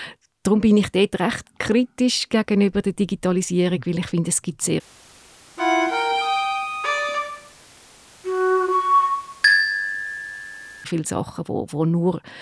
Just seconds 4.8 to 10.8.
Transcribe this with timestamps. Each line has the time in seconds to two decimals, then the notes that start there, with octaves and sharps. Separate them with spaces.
5.58 E4 F4 F#5
5.91 A#4 G5
6.21 D#6
6.84 D5
8.25 F#4
8.71 C#6
9.44 G#6 A6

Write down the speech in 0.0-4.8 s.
Darum bin ich dort recht kritisch gegenüber der Digitalisierung, weil ich finde, es gibt sehr